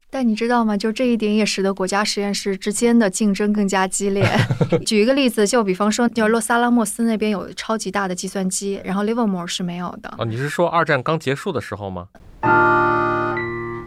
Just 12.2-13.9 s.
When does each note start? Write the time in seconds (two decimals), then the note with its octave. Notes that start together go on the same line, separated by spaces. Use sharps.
12.43 A#2 D#3 D4 G4 D#5 A5 F6
13.37 B6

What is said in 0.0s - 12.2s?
但你知道吗？就这一点也使得国家实验室之间的竞争更加激烈。举一个例子，就比方说，就是洛萨拉莫斯那边有超级大的计算机，然后 Livermore 是没有的。哦，你是说二战刚结束的时候吗？